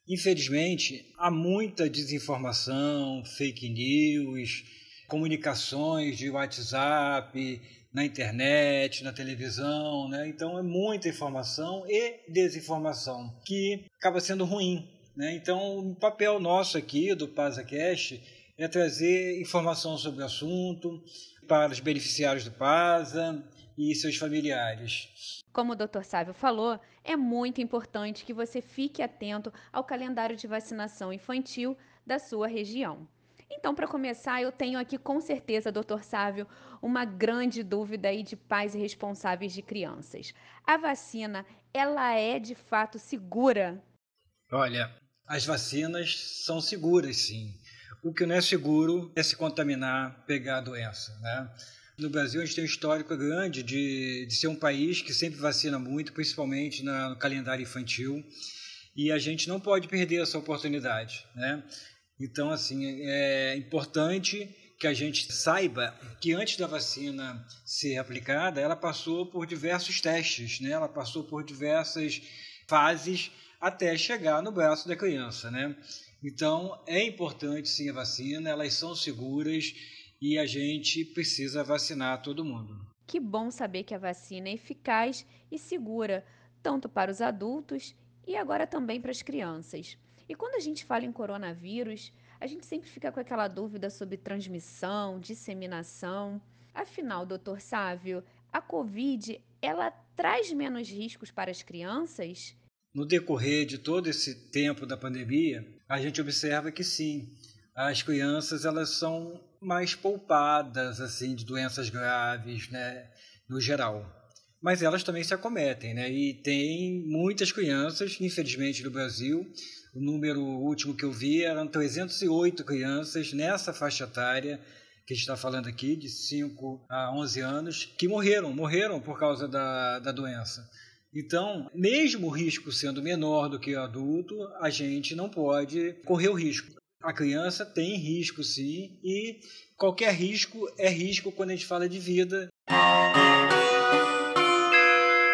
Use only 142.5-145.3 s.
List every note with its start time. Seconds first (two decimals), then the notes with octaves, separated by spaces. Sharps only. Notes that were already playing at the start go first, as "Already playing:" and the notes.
142.70 F2 A#5
143.14 C#3 F#3 A#5 D#6
143.50 F#4 B4 F#6
143.92 D4
144.36 F4 E6 D7
144.72 B4 G#6 C7 E7